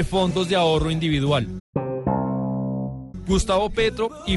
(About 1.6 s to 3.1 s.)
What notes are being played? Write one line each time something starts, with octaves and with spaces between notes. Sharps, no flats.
C3
C2